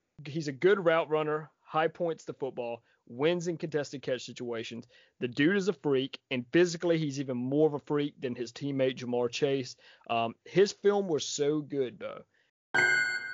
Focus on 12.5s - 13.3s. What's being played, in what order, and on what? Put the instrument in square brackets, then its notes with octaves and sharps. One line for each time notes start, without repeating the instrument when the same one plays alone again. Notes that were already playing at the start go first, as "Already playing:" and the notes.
[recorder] F#6 [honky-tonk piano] G6 C7